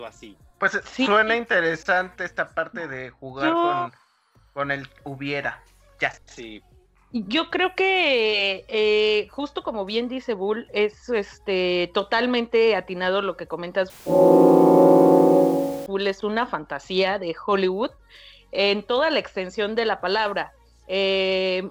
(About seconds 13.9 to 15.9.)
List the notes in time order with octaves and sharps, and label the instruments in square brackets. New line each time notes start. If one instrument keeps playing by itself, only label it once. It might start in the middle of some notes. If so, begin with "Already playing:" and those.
[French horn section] D#2 E3 F3 C#4 F#4 C#5